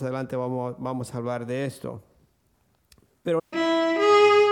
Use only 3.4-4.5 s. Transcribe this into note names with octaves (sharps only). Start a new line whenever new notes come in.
E4
G#4